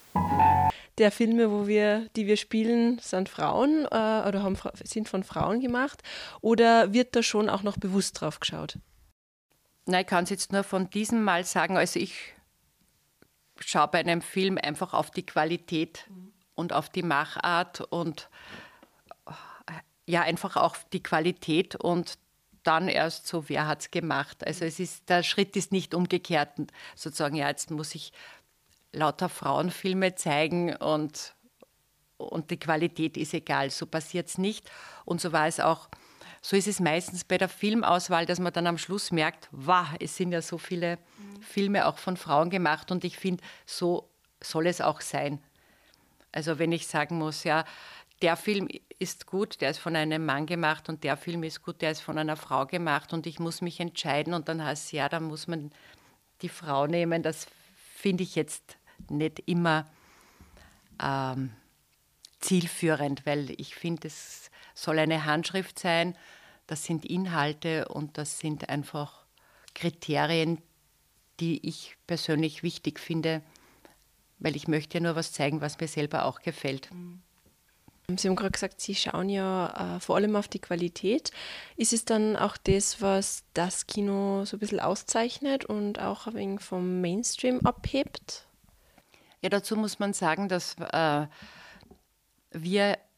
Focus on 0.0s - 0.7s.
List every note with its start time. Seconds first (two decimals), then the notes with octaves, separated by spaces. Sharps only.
0.15 F#2 G#5 B5
0.31 C#3
0.39 F#5 A5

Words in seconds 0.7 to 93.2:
der Filme, wo wir, die wir spielen, sind Frauen äh, oder haben, sind von Frauen gemacht? Oder wird da schon auch noch bewusst drauf geschaut? Nein, ich kann es jetzt nur von diesem Mal sagen. Also ich schaue bei einem Film einfach auf die Qualität mhm. und auf die Machart und ja, einfach auch die Qualität und dann erst so, wer hat es gemacht. Also es ist, der Schritt ist nicht umgekehrt, sozusagen, ja, jetzt muss ich lauter Frauenfilme zeigen und, und die Qualität ist egal. So passiert es nicht. Und so war es auch, so ist es meistens bei der Filmauswahl, dass man dann am Schluss merkt, wow, es sind ja so viele mhm. Filme auch von Frauen gemacht und ich finde, so soll es auch sein. Also wenn ich sagen muss, ja, der Film ist gut, der ist von einem Mann gemacht und der Film ist gut, der ist von einer Frau gemacht und ich muss mich entscheiden und dann heißt es, ja, da muss man die Frau nehmen, das finde ich jetzt nicht immer ähm, zielführend, weil ich finde, es soll eine Handschrift sein, das sind Inhalte und das sind einfach Kriterien, die ich persönlich wichtig finde, weil ich möchte ja nur was zeigen, was mir selber auch gefällt. Mhm. Sie haben gerade gesagt, Sie schauen ja äh, vor allem auf die Qualität. Ist es dann auch das, was das Kino so ein bisschen auszeichnet und auch ein wenig vom Mainstream abhebt? Ja, dazu muss man sagen, dass äh, wir